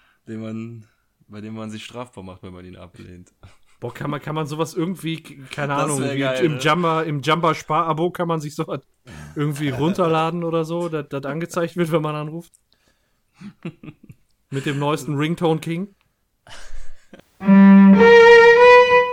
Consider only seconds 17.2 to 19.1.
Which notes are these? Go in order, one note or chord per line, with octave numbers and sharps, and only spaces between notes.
G3
A#4
B4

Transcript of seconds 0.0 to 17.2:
den man, bei dem man sich strafbar macht, wenn man ihn ablehnt. Boah, kann man, kann man sowas irgendwie, keine Das Ahnung, geil, im ne? Jumper, im Jumper Sparabo kann man sich sowas irgendwie runterladen oder so, dass das angezeigt wird, wenn man anruft. Mit dem neuesten Ringtone King.